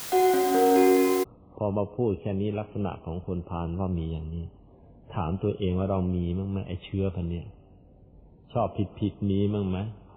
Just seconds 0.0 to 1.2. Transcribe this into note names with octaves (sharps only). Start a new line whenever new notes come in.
F#4 F#5
C#4 F#5
C#4 A#4
F#4
F#4